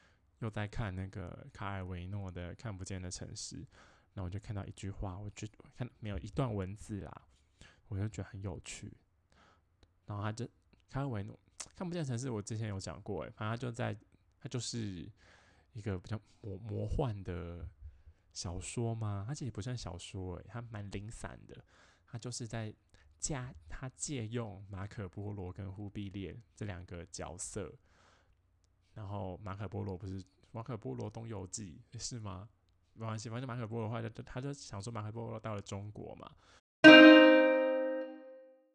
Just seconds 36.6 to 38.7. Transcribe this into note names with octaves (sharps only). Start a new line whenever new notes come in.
C4 D#4